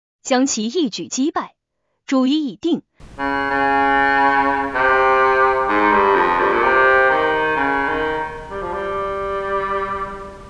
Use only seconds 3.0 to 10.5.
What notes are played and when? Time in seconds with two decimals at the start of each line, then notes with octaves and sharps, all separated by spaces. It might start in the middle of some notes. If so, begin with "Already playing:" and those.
3.19 C#3
3.50 C#3
4.75 C3
5.69 G#2
5.92 G2
6.16 F2
6.39 G2
6.52 A#2
6.63 C3
7.10 D#3
7.57 C#3
7.88 D#3
8.51 G3
8.62 F3
8.74 G3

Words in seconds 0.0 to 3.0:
将其一举击败。主意已定，